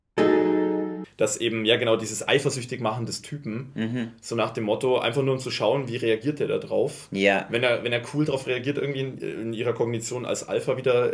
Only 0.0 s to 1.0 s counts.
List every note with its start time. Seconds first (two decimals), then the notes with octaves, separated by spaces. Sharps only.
0.18 F#3 D#4 G#4 A4